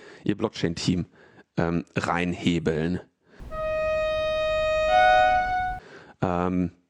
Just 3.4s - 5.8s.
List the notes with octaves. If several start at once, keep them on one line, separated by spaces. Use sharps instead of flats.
D#5
F#5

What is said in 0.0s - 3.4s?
ihr Blockchain-Team ähm, reinhebeln.